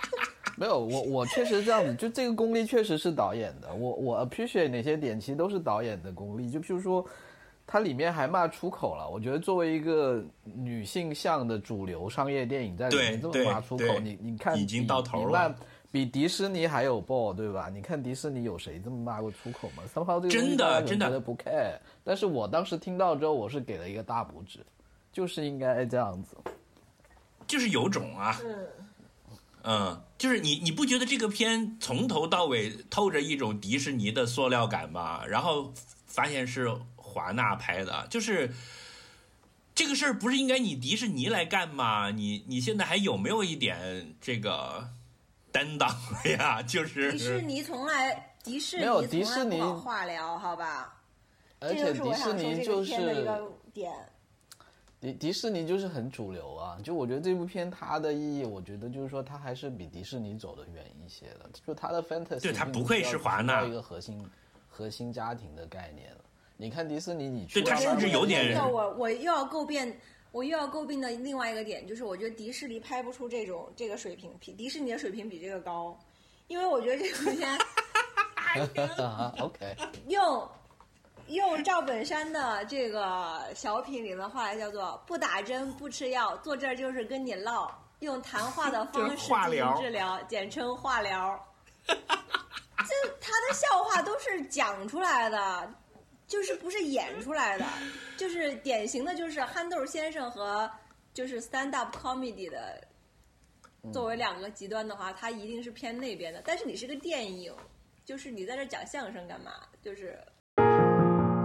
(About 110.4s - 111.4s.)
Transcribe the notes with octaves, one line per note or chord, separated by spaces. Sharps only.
A#2 G#4 A#4
F3
F3
A#2